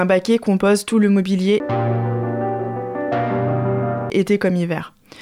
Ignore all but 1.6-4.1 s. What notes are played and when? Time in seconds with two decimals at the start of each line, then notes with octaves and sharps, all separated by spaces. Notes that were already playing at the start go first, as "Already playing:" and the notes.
Already playing: F#3 B3 D4
1.69 A#2 G4
1.87 F#3
2.05 B3
2.23 D4
2.41 G4
2.59 F#3
2.76 B3
2.95 D4
3.12 B2 A#3
3.30 G2
3.48 D#3
3.65 G3
3.83 A#3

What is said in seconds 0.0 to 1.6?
un baquet compose tout le mobilier